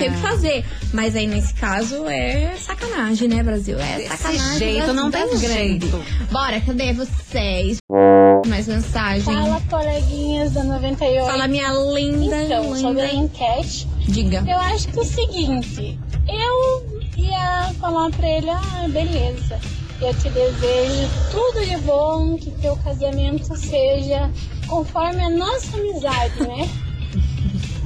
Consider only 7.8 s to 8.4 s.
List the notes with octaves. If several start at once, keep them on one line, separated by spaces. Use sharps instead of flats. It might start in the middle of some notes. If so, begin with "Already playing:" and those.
G2